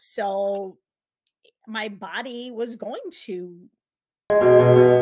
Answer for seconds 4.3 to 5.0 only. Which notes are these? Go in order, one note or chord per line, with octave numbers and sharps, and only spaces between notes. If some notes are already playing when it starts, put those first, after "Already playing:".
Already playing: G#3
B2
B2
B2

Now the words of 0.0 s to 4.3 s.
So my body was going to